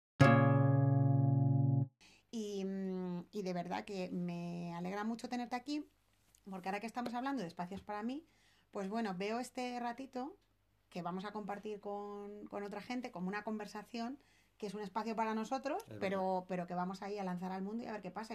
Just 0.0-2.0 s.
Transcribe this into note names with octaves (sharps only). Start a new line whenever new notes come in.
A#2 C#3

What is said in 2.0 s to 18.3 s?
Y, mm, y de verdad que me alegra mucho tenerte aquí, porque ahora que estamos hablando de espacios para mí, pues bueno, veo este ratito que vamos a compartir con, con otra gente como una conversación que es un espacio para nosotros, Es pero, pero que vamos ahí a lanzar al mundo y a ver qué pasa.